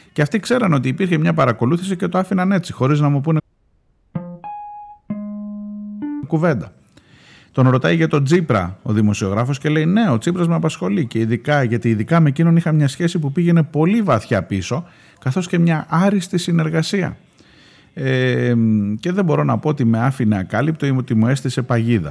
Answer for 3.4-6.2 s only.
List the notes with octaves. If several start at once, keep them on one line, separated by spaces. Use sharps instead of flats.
F3
G#5
G#3
D4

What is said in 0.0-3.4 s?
και αυτοί ξέραν ότι υπήρχε μια παρακολούθηση και το άφηναν έτσι χωρίς να μου πούνε